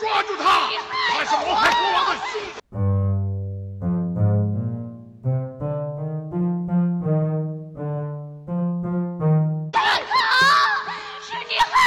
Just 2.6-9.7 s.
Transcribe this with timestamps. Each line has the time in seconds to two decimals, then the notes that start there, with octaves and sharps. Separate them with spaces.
2.73 G2
3.81 F2
4.16 G#2
4.53 A#2
5.24 C3
5.61 D3
5.97 D#3
6.32 F3
6.68 F3
7.04 D#3
7.77 D3
8.48 F3
8.84 F3
9.20 D#3